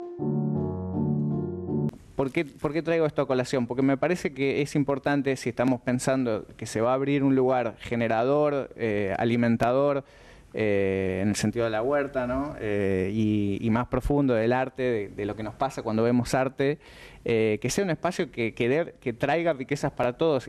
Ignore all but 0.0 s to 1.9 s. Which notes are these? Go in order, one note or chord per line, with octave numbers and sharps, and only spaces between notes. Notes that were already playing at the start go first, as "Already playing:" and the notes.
Already playing: F4
D3 F#3 A3
F#2
D3 F#3 A3
F#2 F4
D3 F#3 A3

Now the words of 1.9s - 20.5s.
¿Por qué, por qué traigo esto a colación? Porque me parece que es importante si estamos pensando que se va a abrir un lugar generador, eh, alimentador, eh, en el sentido de la huerta, ¿no? Eh, y, más profundo del arte, de, lo que nos pasa cuando vemos arte, eh, que sea un espacio que, que traiga riquezas para todos.